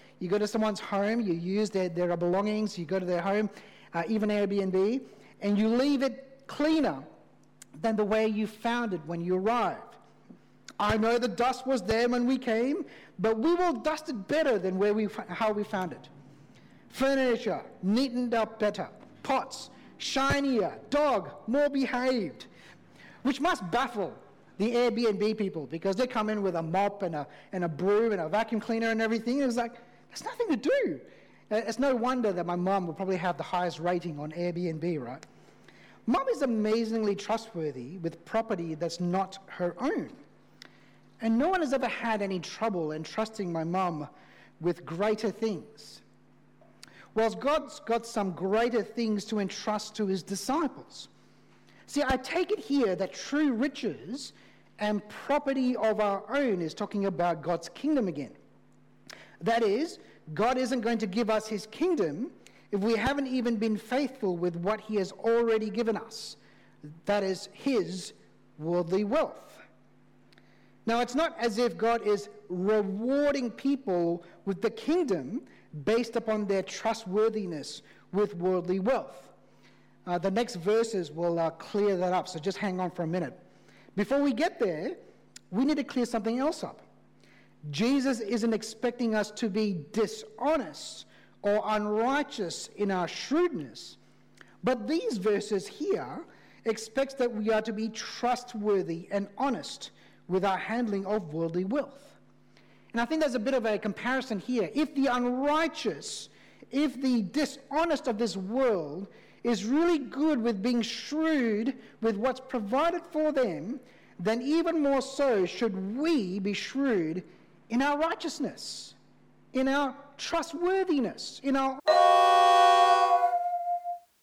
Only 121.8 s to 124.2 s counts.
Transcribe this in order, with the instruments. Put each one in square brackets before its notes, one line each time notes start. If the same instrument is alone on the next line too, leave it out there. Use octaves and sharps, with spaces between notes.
[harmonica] F#4 G4 B4 [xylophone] D#5 [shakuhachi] F5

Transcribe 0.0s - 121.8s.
You go to someone's home, you use their, their belongings, you go to their home, uh, even Airbnb, and you leave it cleaner than the way you found it when you arrived. I know the dust was there when we came, but we will dust it better than where we, how we found it. Furniture, neatened up better. Pots, shinier. Dog, more behaved. Which must baffle the Airbnb people because they come in with a mop and a, and a broom and a vacuum cleaner and everything. It's like, there's nothing to do. Uh, it's no wonder that my mom will probably have the highest rating on Airbnb, right? Mom is amazingly trustworthy with property that's not her own. And no one has ever had any trouble entrusting my mum with greater things. Whilst God's got some greater things to entrust to his disciples. See, I take it here that true riches and property of our own is talking about God's kingdom again. That is, God isn't going to give us his kingdom if we haven't even been faithful with what He has already given us that is, His worldly wealth. Now, it's not as if God is rewarding people with the kingdom based upon their trustworthiness with worldly wealth. Uh, the next verses will uh, clear that up, so just hang on for a minute. Before we get there, we need to clear something else up. Jesus isn't expecting us to be dishonest or unrighteous in our shrewdness. But these verses here expects that we are to be trustworthy and honest with our handling of worldly wealth. And I think there's a bit of a comparison here. If the unrighteous, if the dishonest of this world is really good with being shrewd with what's provided for them, then even more so should we be shrewd in our righteousness, in our trustworthiness, in our